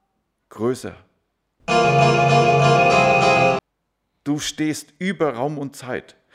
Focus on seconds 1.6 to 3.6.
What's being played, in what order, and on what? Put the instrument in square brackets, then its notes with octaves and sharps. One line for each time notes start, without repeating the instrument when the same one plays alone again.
[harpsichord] E3 A#3 F4
C#3
E3 A#3 F4
C#3
E3 A#3 F4
C#3
E3 A#3 F4
C3
F3 C4 E4 G#4
C3
F3 C4 E4 G#4
C3